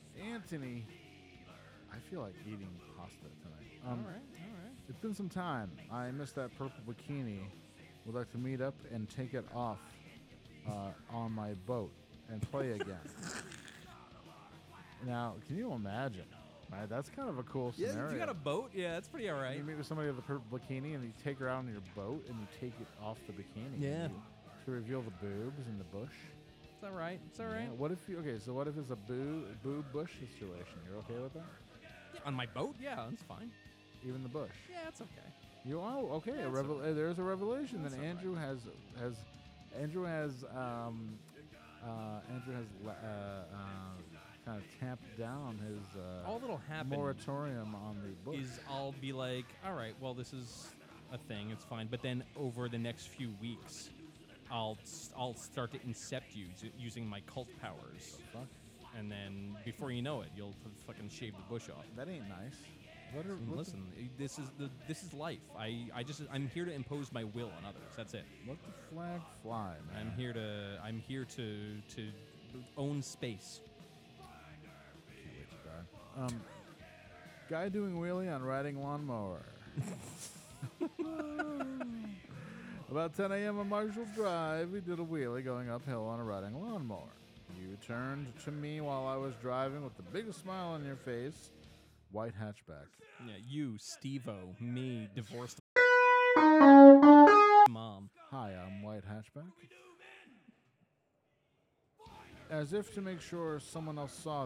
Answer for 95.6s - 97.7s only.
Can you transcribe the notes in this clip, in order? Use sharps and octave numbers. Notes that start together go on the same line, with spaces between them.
B4
D#4
C#4
D4
G#4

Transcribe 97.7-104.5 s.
mom. Hi, I'm White Hatchback. As if to make sure someone else saw